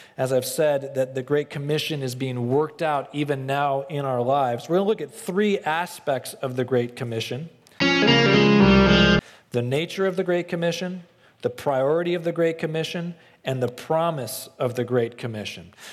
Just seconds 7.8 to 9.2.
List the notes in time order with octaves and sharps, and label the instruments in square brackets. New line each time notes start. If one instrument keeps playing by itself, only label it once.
[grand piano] F3 [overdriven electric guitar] C#4
[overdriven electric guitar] G#3
[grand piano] C#3 [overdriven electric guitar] A#3
[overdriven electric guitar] G3
[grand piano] F3 [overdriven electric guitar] G#3
[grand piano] C2 [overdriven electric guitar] G3
[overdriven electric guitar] F3 [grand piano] G#3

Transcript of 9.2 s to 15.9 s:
the nature of the great commission, the priority of the Great Commission, and the promise of the Great Commission.